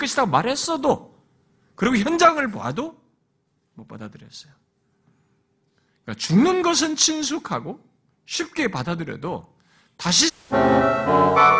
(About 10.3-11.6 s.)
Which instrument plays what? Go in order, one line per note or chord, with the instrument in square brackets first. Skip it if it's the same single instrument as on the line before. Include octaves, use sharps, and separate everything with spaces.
[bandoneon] E2 A2 C3 A3 C4 C#4
E5
F#2 D3
F#4 A4 B4 F#5 D6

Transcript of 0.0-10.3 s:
것이라고 말했어도 그리고 현장을 봐도 못 받아들였어요. 그러니까 죽는 것은 친숙하고 쉽게 받아들여도 다시